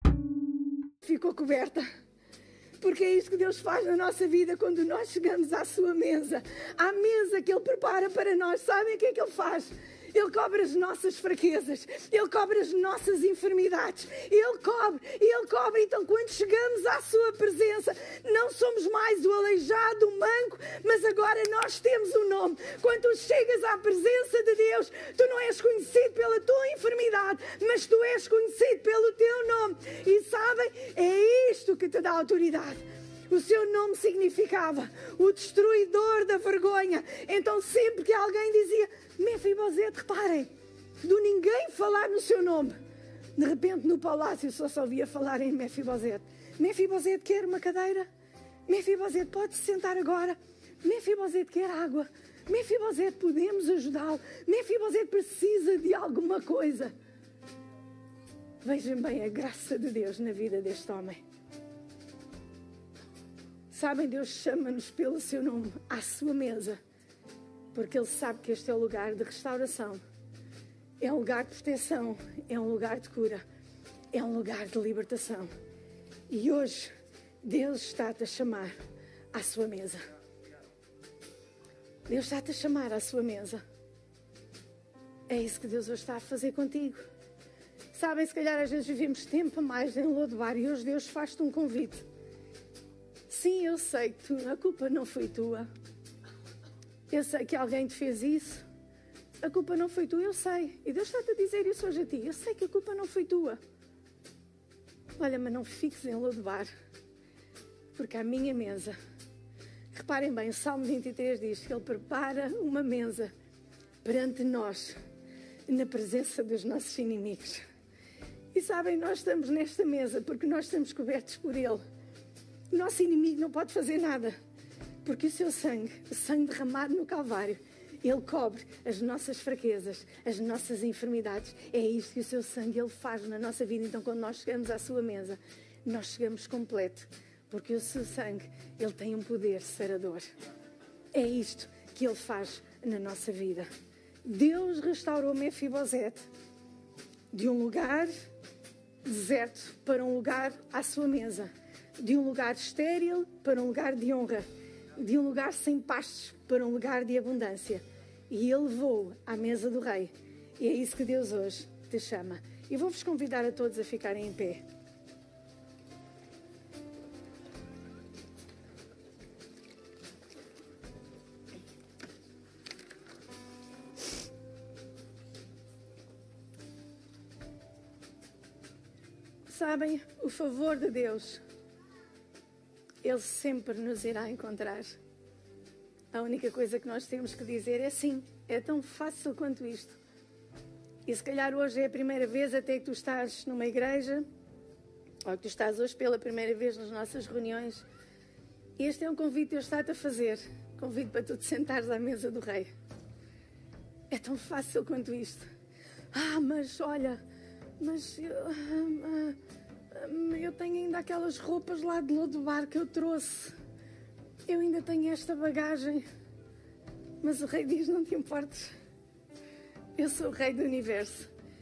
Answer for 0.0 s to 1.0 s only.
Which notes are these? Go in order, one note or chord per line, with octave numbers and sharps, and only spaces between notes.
C#4 D4